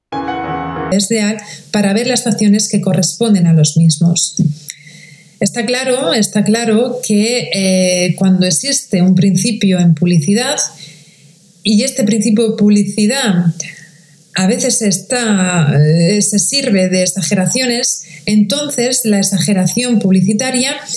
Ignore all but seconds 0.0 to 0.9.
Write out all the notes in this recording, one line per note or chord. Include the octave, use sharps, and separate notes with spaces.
E2 C#3 E3 G#5
F#5
E2 C#3 E3
C#3 E3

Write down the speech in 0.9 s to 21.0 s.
Desleal para ver las acciones que corresponden a los mismos. Está claro, está claro que eh, cuando existe un principio en publicidad y este principio de publicidad a veces está, eh, se sirve de exageraciones, entonces la exageración publicitaria